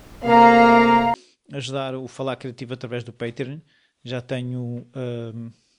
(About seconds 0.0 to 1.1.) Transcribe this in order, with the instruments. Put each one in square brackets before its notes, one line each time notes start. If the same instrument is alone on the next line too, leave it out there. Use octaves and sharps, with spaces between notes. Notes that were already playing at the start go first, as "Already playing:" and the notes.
[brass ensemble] C3 A3 A#3 [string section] F5 A#5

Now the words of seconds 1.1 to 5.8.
ajudar o Falar Criativo através do Patreon. Já tenho um,